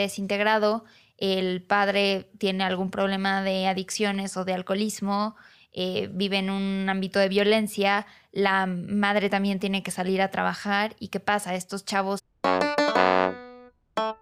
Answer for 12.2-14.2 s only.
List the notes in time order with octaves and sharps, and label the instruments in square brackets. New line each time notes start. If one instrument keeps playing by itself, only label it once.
[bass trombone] F#2 [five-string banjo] C#4
[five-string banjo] D4
D4
A3
[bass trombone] F#2 [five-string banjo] B3
[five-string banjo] A3